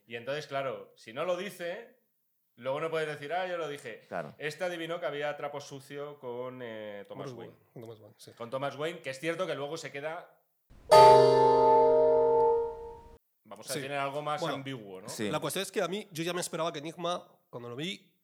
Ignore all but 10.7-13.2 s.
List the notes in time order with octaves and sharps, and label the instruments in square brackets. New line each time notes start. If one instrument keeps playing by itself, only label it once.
[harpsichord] C3 F4 G#4 [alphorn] A#4 [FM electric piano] D#5 A5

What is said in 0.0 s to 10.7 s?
Y entonces, claro, si no lo dice, luego no puedes decir, ah, yo lo dije. Claro. Este adivinó que había trapo sucio con eh, Thomas Bruce Wayne. Wayne, Thomas Wayne, sí. Con Thomas Wayne, que es cierto que luego se queda,